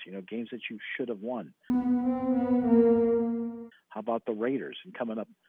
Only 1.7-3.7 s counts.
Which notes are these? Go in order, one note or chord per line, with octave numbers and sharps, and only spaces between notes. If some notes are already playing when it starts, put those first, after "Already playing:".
Already playing: B3
C4
B3
A#3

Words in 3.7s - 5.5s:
How about the Raiders and coming up